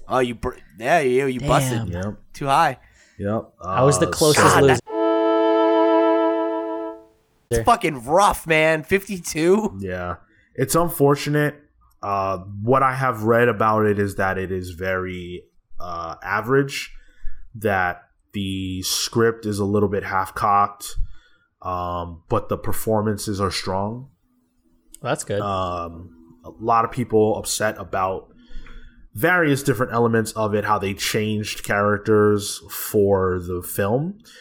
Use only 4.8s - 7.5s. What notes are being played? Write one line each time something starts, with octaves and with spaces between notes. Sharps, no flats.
E4 A4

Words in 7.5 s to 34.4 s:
that's fucking rough, man. 52? Yeah, it's unfortunate. Uh, what I have read about it is that it is very uh, average. That the script is a little bit half cocked, um, but the performances are strong. Well, that's good. Um, a lot of people upset about various different elements of it, how they changed characters for the film.